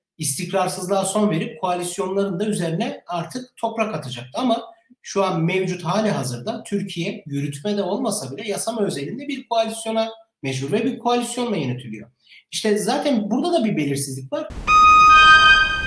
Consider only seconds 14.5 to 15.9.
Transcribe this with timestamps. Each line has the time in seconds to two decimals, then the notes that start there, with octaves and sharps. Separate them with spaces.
14.68 D#6
15.13 G6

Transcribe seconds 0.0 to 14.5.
istikrarsızlığa son verip koalisyonların da üzerine artık toprak atacaktı. Ama şu an mevcut hali hazırda Türkiye yürütmede olmasa bile yasama özelinde bir koalisyona mecbur ve bir koalisyonla yönetiliyor. İşte zaten burada da bir belirsizlik var.